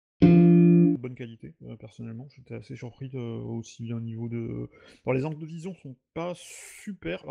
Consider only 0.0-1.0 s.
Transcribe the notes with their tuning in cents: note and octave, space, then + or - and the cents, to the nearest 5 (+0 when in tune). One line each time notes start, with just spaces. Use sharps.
F3 -25 D4 -15